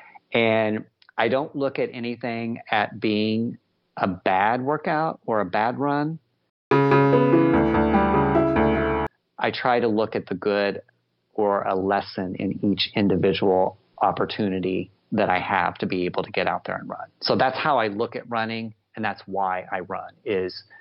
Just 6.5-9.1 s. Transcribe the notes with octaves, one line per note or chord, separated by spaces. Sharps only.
C#3
C#3
B3
E3
D2
D2
G3
C#3
E4
D2
A3